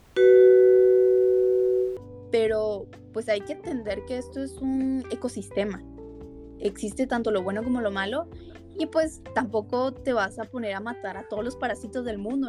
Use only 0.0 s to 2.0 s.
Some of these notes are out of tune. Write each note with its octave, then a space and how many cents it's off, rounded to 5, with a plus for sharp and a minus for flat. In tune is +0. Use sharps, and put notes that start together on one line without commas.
F#4 +25 B4 +0